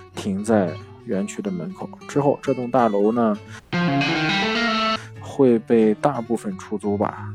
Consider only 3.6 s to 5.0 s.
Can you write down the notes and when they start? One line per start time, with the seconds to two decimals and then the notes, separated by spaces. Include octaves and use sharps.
3.74 F3
3.88 C#3
4.01 D3
4.08 E3
4.15 D#3
4.29 G3
4.42 A3
4.55 A#3
4.68 A3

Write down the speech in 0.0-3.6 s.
停在园区的门口。之后，这栋大楼呢